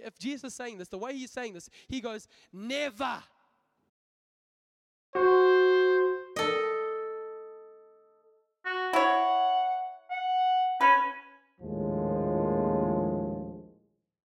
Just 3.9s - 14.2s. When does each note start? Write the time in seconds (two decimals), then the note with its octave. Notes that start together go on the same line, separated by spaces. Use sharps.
5.15 F#4 C5
6.36 A4 D#5
8.65 F#4
8.93 E4 C#5 F#5
10.10 F#5
10.81 C#4 B4
11.61 A#1 D#2 A2 F3 G#3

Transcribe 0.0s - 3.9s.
if Jesus is saying this, the way he's saying this, he goes, never.